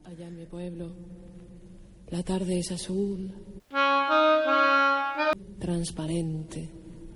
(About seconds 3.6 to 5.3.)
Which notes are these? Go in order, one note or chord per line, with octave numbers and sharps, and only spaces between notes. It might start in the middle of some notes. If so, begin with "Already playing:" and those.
C#4
D#4
C#4
D#4